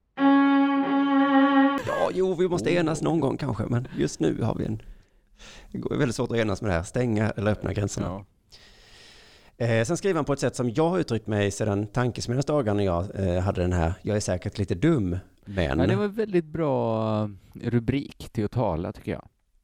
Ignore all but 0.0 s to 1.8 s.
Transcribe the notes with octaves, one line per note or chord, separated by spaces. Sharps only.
C#4
C#4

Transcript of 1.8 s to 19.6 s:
Ja, jo, vi måste enas någon gång kanske, men just nu har vi en... Det går väldigt svårt att enas med det här, stänga eller öppna gränserna. Ja. Eh, sen skriver han på ett sätt som jag har uttryckt mig sedan tankesmedjans dagar när jag eh, hade den här, jag är säkert lite dum, men... Ja, det var en väldigt bra rubrik till att tala, tycker jag.